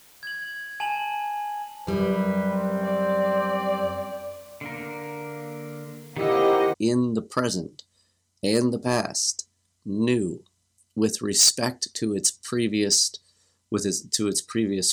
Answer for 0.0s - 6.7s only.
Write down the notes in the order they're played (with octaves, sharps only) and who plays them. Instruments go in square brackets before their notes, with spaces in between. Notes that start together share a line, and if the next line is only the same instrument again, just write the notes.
[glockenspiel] G#6 F#7
G#5 A5 F7 F#7
[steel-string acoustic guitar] F#2 G3 [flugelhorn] B4
[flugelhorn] C4
[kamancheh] D5
[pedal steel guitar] D3 A#3 A#4
[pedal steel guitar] D#3 E6 [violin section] A#3 C4 D#5 [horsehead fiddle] E4 F#5 [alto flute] G4